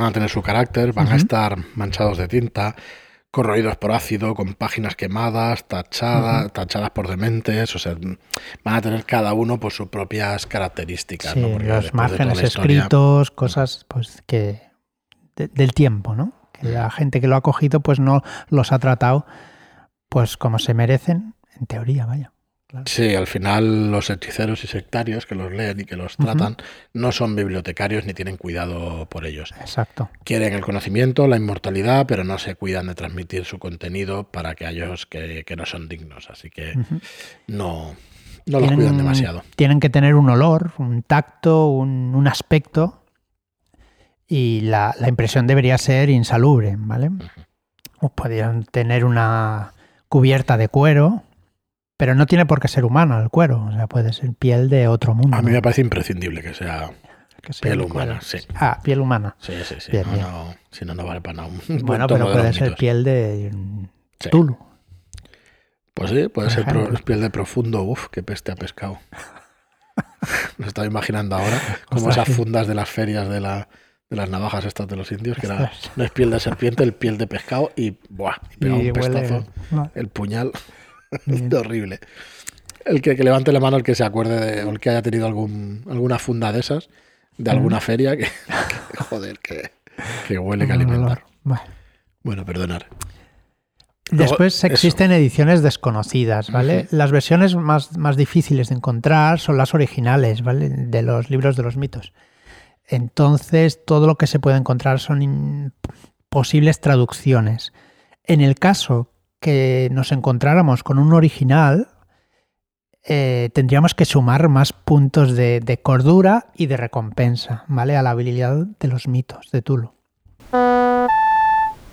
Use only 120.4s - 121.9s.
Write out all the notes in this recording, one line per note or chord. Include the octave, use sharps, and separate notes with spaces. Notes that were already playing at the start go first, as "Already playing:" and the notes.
B3
A5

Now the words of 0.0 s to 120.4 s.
a tener su carácter, van a estar manchados de tinta, corroídos por ácido, con páginas quemadas, tachadas, tachadas por dementes, o sea, van a tener cada uno por sus propias características. los márgenes escritos, cosas pues que del tiempo, ¿no? Que la gente que lo ha cogido pues no los ha tratado pues como se merecen, en teoría, vaya. Sí, al final los hechiceros y sectarios que los leen y que los tratan no son bibliotecarios ni tienen cuidado por ellos. Exacto. Quieren el conocimiento, la inmortalidad, pero no se cuidan de transmitir su contenido para que aquellos que, no son dignos. Así que no, no los cuidan demasiado. Tienen que tener un olor, un tacto, un, un aspecto y la, impresión debería ser insalubre, ¿vale? O podrían tener una cubierta de cuero, pero no tiene por qué ser humano el cuero, o sea, puede ser piel de otro mundo. A mí me parece imprescindible que sea, Que Piel humana, sí. Ah, piel humana. Sí, sí, sí. Bien, no, bien. no, si no, no vale para nada. Un Bueno, pero de puede ser piel de Sí. Tulu. Pues sí, puede ser pro- piel de profundo. Uf, qué peste ha pescado. Me estaba imaginando ahora como esas fundas de las ferias de, la, de las navajas estas de los indios, que era, no es piel de serpiente, el piel de pescado y, buah, y pega Y un pestazo. El puñal. Horrible. El que, que levante la mano el que se acuerde de, o el que haya tenido algún, alguna funda de esas, de alguna feria, que, que, joder, que, que huele, que Un alimenta. olor. Vale. Bueno, perdonar. Luego, Después eso. existen ediciones desconocidas, ¿vale? Las versiones más, más difíciles de encontrar son las originales, ¿vale? De los libros de los mitos. Entonces, todo lo que se puede encontrar son posibles traducciones. En el caso que nos encontráramos con un original, eh, tendríamos que sumar más puntos de, cordura y de recompensa, ¿vale? A la habilidad de los mitos de Tulu.